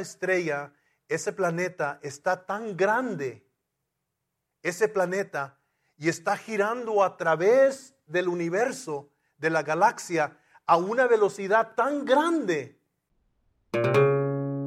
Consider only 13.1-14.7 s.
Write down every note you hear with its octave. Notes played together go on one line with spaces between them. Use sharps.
A#2
C3
C#3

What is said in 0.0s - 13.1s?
estrella, ese planeta está tan grande, ese planeta, y está girando a través del universo, de la galaxia, a una velocidad tan grande